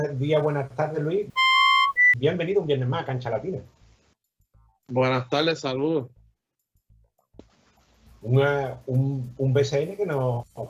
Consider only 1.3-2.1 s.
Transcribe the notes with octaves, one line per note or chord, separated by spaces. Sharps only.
C6
C#6
B6